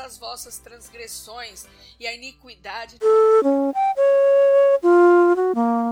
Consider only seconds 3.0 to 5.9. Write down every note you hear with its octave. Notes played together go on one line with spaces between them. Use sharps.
A4
C#4
G5
C#5
F4
F#4
A#3